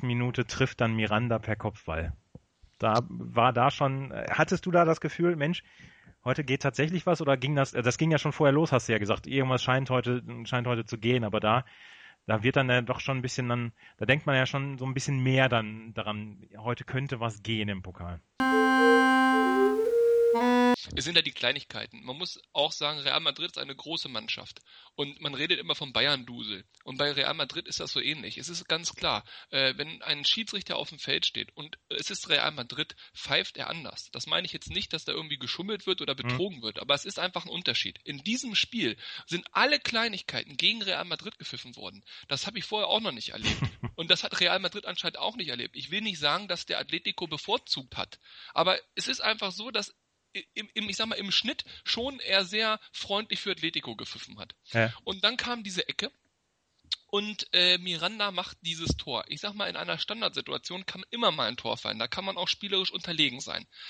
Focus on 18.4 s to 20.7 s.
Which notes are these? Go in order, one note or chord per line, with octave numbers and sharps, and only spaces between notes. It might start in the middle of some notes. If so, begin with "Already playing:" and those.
Already playing: C4
A4
A#4
A4
F#4
G4
G#4
A4
B4
A#4
A#3
B3